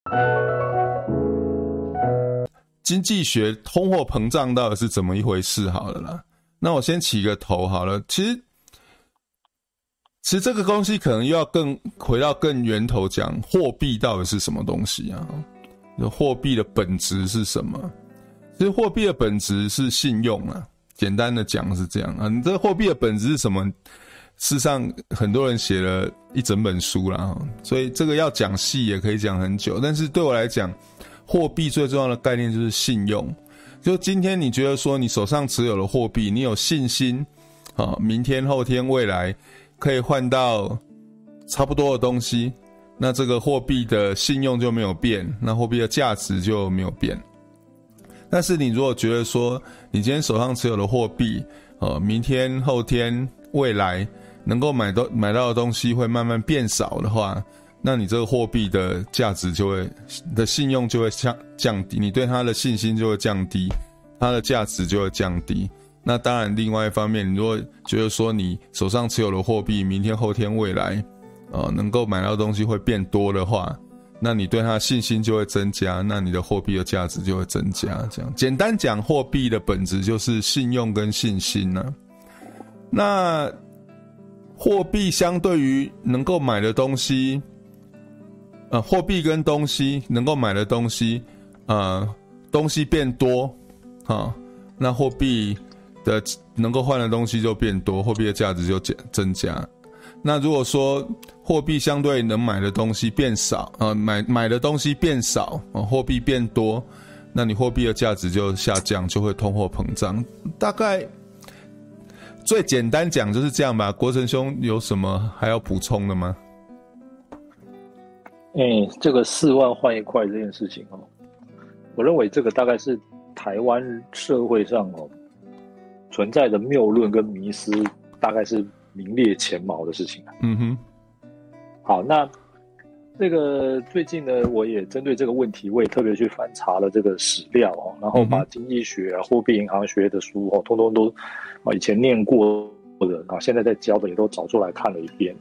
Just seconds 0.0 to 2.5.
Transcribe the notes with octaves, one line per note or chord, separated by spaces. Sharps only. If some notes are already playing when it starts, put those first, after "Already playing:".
E6
B2 B3 F#5 F#6
A4 A5
C#5 C#6
E5 E6
C#5 C#6
F#4 F#5
E5
C#5
E2 C#3 E3 A3
F#5
B2 B3 E5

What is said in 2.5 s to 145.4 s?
经济学通货膨胀到底是怎么一回事好了啦。那我先起个头好了。其实其实这个东西可能又要更回到更源头讲，货币到底是什么东西啊？就货币的本质是什么？其实货币的本质是信用啊，简单的讲是这样啊。你这货币的本质是什么？事实上，很多人写了一整本书了，所以这个要讲细也可以讲很久。但是对我来讲，货币最重要的概念就是信用。就今天你觉得说你手上持有的货币，你有信心啊，明天、后天、未来可以换到差不多的东西，那这个货币的信用就没有变，那货币的价值就没有变。但是你如果觉得说，你今天手上持有的货币，呃，明天、后天、未来能够买到买到的东西会慢慢变少的话，那你这个货币的价值就会的信用就会降降低，你对它的信心就会降低，它的价值就会降低。那当然，另外一方面，你如果觉得说你手上持有的货币，明天、后天、未来，呃，能够买到的东西会变多的话。那你对它的信心就会增加，那你的货币的价值就会增加。这样简单讲，货币的本质就是信用跟信心呢、啊。那货币相对于能够买的东西，呃，货币跟东西能够买的东西，呃，东西变多，啊，那货币的能够换的东西就变多，货币的价值就减增加。那如果说货币相对能买的东西变少啊，买买的东西变少啊，货币变多，那你货币的价值就下降，就会通货膨胀。大概最简单讲就是这样吧。国成兄有什么还要补充的吗？嗯，这个四万换一块这件事情哦，我认为这个大概是台湾社会上哦存在的谬论跟迷思，大概是。名列前茅的事情啊。嗯哼，好，那这个最近呢，我也针对这个问题，我也特别去翻查了这个史料哦，然后把经济学、啊、货币银行学的书哦，通通都啊以前念过的啊，现在在教的也都找出来看了一遍。